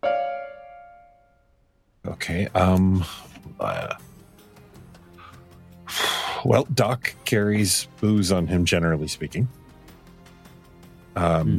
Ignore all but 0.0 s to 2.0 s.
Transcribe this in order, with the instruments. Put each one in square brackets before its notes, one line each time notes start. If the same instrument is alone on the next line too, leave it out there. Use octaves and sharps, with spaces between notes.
[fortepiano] C#5 D5 F5